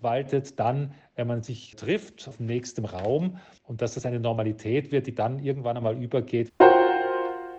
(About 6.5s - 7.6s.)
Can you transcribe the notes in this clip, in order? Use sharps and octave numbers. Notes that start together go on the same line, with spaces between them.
F4 F#4 A#4 C5 F#5 G5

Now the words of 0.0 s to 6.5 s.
waltet dann, wenn man sich trifft auf nächstem Raum und dass das eine Normalität wird, die dann irgendwann einmal übergeht